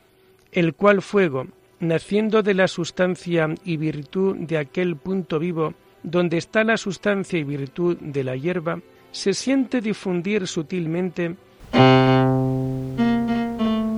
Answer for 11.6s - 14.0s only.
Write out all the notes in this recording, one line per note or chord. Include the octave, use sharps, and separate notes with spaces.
C3
A#3
A#3
A3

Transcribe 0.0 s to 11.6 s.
El cual fuego, naciendo de la sustancia y virtud de aquel punto vivo donde está la sustancia y virtud de la hierba, se siente difundir sutilmente